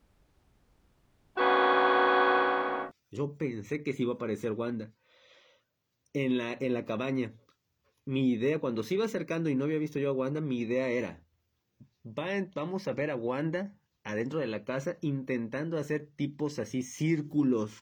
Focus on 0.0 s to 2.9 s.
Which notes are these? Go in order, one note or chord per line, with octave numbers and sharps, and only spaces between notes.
D2 D#3 A#3 B3 C#4 F#4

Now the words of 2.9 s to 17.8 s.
yo pensé que se iba a aparecer Wanda en la, en la cabaña. Mi idea, cuando se iba acercando y no había visto yo a Wanda, mi idea era, va- vamos a ver a Wanda adentro de la casa intentando hacer tipos así círculos